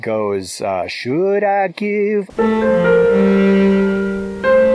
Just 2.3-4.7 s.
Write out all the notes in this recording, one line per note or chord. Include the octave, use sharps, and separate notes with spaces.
A3 A4
C5
F3
A#4
G3
A3 C5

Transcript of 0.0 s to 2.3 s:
goes, uh, Should I give